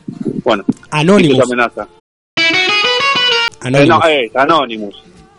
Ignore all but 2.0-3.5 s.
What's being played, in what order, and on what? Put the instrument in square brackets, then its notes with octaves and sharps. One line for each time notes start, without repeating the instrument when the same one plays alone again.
[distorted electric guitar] E4
F#4
G#4
B4
C#5
B4
A#4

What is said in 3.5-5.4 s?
Anonymous. Eh, no, eh, Anonymous.